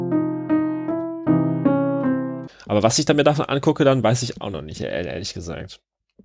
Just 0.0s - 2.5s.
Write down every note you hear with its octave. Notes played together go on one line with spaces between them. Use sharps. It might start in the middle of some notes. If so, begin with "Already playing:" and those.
Already playing: C3 F3
D#4
D#4
E4
C3 E3 D#4
C#4
C4